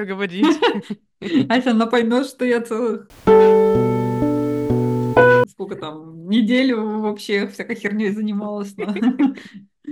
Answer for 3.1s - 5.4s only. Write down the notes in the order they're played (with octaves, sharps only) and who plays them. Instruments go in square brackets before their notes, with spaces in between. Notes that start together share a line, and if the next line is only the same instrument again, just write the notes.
[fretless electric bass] G3 [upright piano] A4
[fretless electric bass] B2
D4
B2
[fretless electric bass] B2 [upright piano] B4